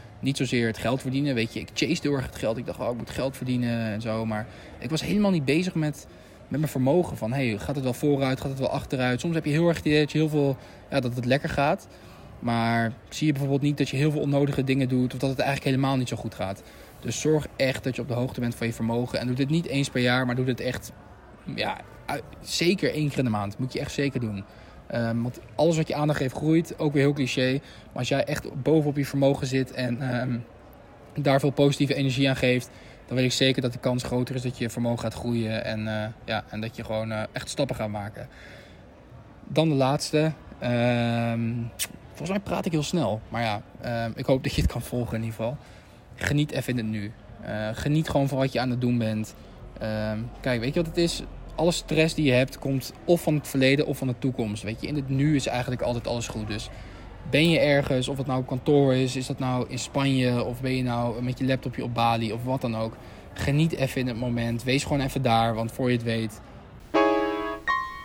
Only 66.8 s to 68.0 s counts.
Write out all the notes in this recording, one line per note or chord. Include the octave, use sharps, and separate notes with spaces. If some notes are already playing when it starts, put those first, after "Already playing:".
D#4 E4 G#4 C#5 G#5 C#6
C6 C#6 A#6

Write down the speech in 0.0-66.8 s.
Niet zozeer het geld verdienen. Weet je, ik chase door het geld. Ik dacht, oh, ik moet geld verdienen en zo. Maar ik was helemaal niet bezig met met mijn vermogen. Van hey, gaat het wel vooruit, gaat het wel achteruit? Soms heb je heel erg het idee dat, je heel veel, ja, dat het lekker gaat. Maar zie je bijvoorbeeld niet dat je heel veel onnodige dingen doet. Of dat het eigenlijk helemaal niet zo goed gaat. Dus zorg echt dat je op de hoogte bent van je vermogen. En doe dit niet eens per jaar, maar doe dit echt ja, zeker één keer in de maand. Moet je echt zeker doen. Um, want alles wat je aandacht geeft groeit. Ook weer heel cliché. Maar als jij echt bovenop je vermogen zit en um, daar veel positieve energie aan geeft dan weet ik zeker dat de kans groter is dat je vermogen gaat groeien en, uh, ja, en dat je gewoon uh, echt stappen gaat maken. Dan de laatste. Ehm, volgens mij praat ik heel snel. Maar ja, ehm, ik hoop dat je het kan volgen in ieder geval. Geniet even in het nu. Uh, geniet gewoon van wat je aan het doen bent. Ehm, kijk, weet je wat het is? Alle stress die je hebt komt of van het verleden of van de toekomst. Weet je, in het nu is eigenlijk altijd alles goed. Dus ben je ergens, of het nou op kantoor is, is dat nou in Spanje, of ben je nou met je laptopje op Bali of wat dan ook. Geniet even in het moment. Wees gewoon even daar, want voor je het weet,